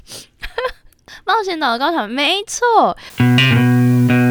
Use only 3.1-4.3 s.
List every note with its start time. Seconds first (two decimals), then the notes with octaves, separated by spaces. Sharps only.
3.20 B2
3.38 C3
3.51 A#2
3.56 B2
4.10 B2